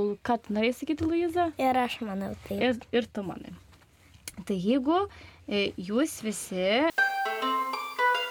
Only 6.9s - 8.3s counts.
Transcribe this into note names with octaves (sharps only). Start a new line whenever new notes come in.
G5
A3
C4
D6
B4
F5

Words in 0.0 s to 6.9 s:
tu norėjai sakyti, Luiza? Ir aš manau taip. Ir, ir tu manai. Tai jeigu e, jūs visi